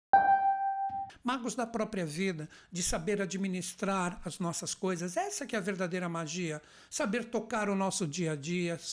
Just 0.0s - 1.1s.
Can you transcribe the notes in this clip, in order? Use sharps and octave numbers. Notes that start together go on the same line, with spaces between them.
G5